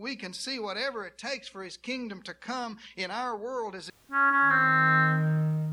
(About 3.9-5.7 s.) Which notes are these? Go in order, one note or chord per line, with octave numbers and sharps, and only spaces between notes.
C#4
C#4
D#3
C4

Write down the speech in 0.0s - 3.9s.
we can see whatever it takes for His kingdom to come in our world as